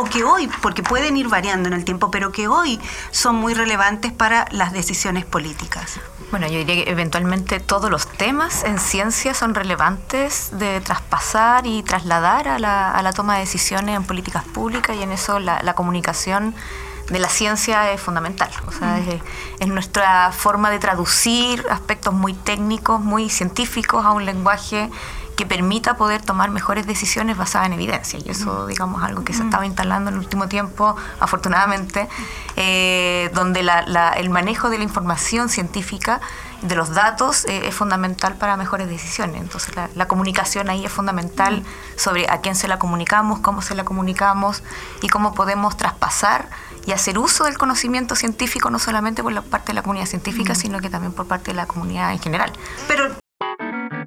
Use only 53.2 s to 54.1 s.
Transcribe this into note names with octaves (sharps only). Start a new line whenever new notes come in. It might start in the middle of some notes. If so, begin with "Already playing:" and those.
F#4 G#4 G5 A5 B5
G3 A#3 D#4 E4 A4
A#3 B3 C#4
D3 D#3 A#3 B3 C#4